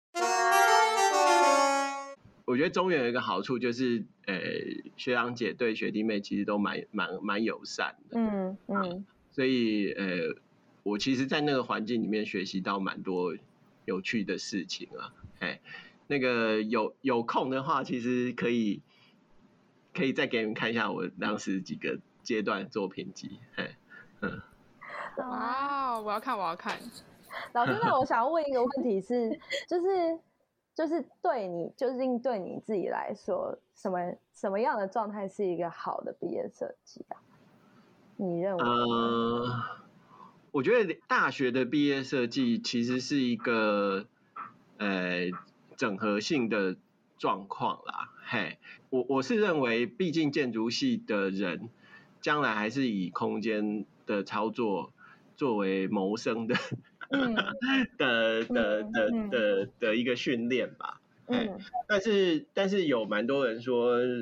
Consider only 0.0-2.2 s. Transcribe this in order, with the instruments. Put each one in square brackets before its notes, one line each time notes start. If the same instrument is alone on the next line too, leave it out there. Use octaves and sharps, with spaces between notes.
[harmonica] F4
[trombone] A#3 [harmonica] F#4
[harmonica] G4
A4
A4
G4
[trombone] D4 [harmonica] F#4
[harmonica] F4
C#4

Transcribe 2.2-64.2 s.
我觉得中原有一个好处就是，呃，学长姐对学弟妹其实都蛮蛮蛮友善的。嗯嗯。嗯所以，呃，我其实，在那个环境里面学习到蛮多有趣的事情啊。哎，那个有有空的话，其实可以可以再给你们看一下我当时几个阶段作品集。哎，嗯，哇，我要看，我要看。老师，那我想要问一个问题是，就是就是对你，究竟对你自己来说，什么什么样的状态是一个好的毕业设计啊？你认为？呃，我觉得大学的毕业设计其实是一个呃整合性的状况啦。嘿，我我是认为，毕竟建筑系的人将来还是以空间的操作作为谋生的、嗯、的的的的的一个训练吧。嗯，但是但是有蛮多人说，